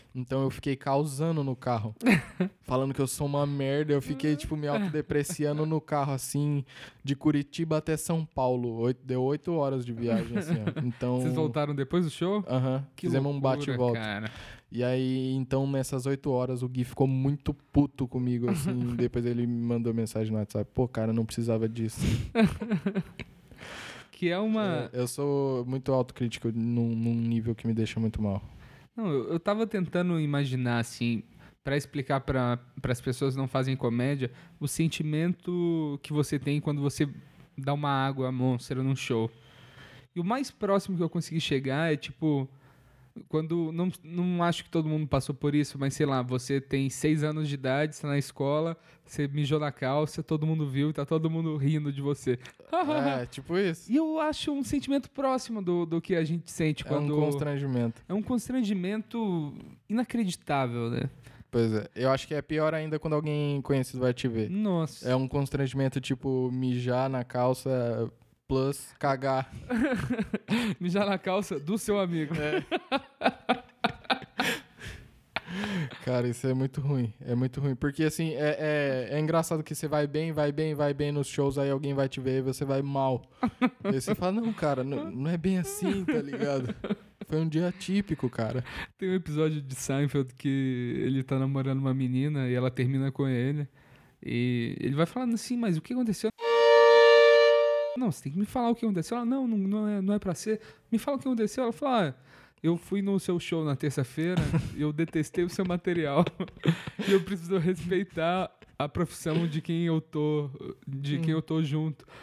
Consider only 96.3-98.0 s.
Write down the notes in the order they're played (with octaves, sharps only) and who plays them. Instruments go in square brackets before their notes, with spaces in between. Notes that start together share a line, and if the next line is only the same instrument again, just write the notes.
[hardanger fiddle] A#4 D5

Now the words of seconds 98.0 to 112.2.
Não, você tem que me falar o que aconteceu. Ela, não, não, não, é, não é pra ser. Me fala o que aconteceu. Ela fala, ah, eu fui no seu show na terça-feira e eu detestei o seu material. e eu preciso respeitar a profissão de quem eu tô, de quem eu tô junto.